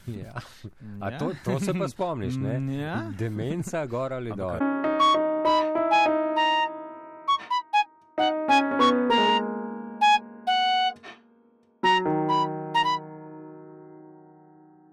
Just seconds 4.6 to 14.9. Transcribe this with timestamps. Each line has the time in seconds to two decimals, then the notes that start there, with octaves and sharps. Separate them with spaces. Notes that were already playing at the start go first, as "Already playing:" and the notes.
Already playing: C#4 D#4
4.84 D#4
4.99 C#6
5.14 D#4
5.45 D#4 B5
5.75 E4
5.90 G#5
6.06 D#4
6.36 A#5
7.27 C#6
7.50 B5
7.73 G#5
8.18 D#4 F#5
8.48 C#4 G#5
8.71 C#4
8.79 B3 C#6
9.09 A#3 A#5
9.18 G#3
9.27 A#3
10.01 G#5
10.46 F#5
11.83 F#3 A#5
12.05 D#3
12.28 B5
12.74 A#5
12.84 B5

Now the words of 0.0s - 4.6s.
Ja. A to, to se pa spomniš, ne? Ja. Demenca, gor ali dol.